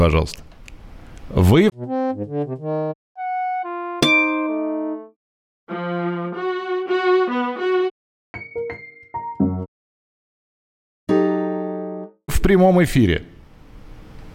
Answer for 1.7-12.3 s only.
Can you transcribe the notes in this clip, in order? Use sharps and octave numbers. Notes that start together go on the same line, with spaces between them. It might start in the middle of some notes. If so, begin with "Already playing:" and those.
B2
C4
G#2
D3
C3
D#3
F#5
F4
D#4 C5 D6
A3
F3
F#4
F#4
B3
F#4
C#7
A#4
C7
A#5
F#2
F#3 D#4 G4 A4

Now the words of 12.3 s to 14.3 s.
в прямом эфире.